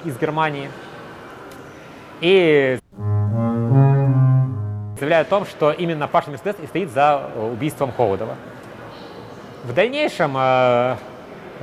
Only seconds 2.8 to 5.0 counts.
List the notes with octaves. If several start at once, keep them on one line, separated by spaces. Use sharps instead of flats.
G#2
A#2
C#3
C3
G#2